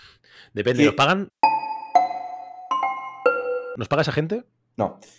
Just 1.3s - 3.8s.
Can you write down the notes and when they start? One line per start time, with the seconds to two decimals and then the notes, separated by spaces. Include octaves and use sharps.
1.43 A5
1.95 F#5
2.71 C6
2.83 G5
3.26 B4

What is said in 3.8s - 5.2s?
¿Nos paga esa gente? No.